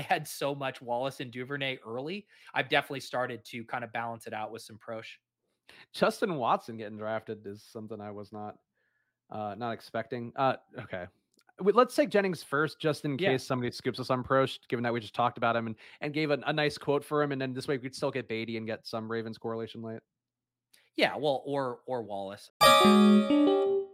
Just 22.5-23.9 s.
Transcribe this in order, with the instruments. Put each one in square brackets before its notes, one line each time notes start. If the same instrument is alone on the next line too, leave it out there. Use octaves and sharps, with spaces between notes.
[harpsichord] C#4 D#5 D6 [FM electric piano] G#5
[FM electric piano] G#3 F#4
D4
G4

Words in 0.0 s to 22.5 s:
had so much Wallace and Duvernay early, I've definitely started to kind of balance it out with some Proche. Justin Watson getting drafted is something I was not uh not expecting. Uh okay. Let's take Jennings first, just in yeah. case somebody scoops us on Proche, given that we just talked about him and, and gave a, a nice quote for him. And then this way we could still get Badie and get some Ravens correlation late. Yeah, well, or or Wallace